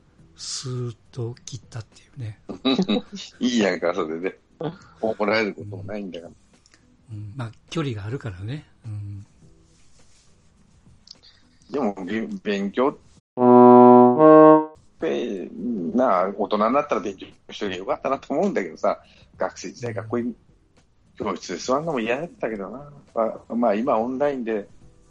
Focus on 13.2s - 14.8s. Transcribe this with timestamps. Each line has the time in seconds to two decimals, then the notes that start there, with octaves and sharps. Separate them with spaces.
13.38 B2
14.17 D#3